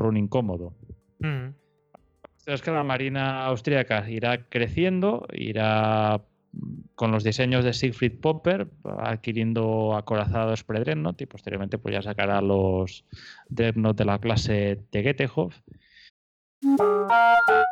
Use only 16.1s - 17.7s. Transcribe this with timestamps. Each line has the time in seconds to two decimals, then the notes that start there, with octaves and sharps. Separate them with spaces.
16.63 C#4
16.79 G3 G#4
17.10 A#4 F5 F6
17.48 A4 F#5